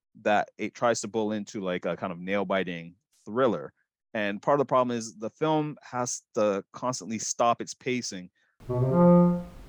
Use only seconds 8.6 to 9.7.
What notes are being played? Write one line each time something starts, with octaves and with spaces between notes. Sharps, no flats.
B2
C3
F3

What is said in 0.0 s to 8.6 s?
that it tries to pull into like a kind of nail biting thriller and part of the problem is the film has to constantly stop its pacing